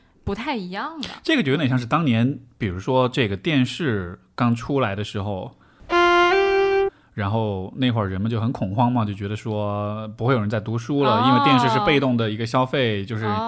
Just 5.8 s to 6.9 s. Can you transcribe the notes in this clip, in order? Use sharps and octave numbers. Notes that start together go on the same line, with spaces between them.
F4
G4